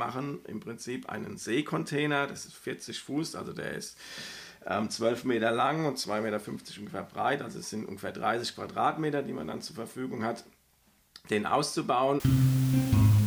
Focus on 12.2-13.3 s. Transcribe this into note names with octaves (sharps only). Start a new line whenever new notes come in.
C3
C4
G#2